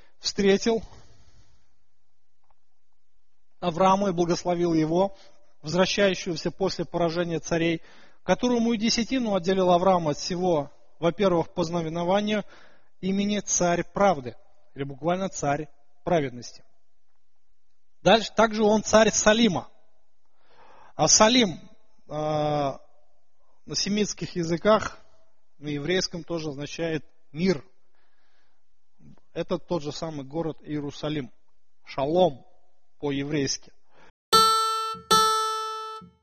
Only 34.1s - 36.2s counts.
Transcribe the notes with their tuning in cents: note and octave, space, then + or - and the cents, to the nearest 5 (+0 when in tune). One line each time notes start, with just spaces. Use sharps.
A4 +15
A4 -5